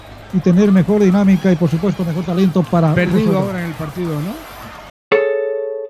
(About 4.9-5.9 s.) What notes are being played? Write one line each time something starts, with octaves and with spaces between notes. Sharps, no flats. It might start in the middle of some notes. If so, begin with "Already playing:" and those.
G#4 A4 C#5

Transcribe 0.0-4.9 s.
y tener mejor dinámica y, por supuesto, mejor talento para. Perdido ahora en el partido, ¿no?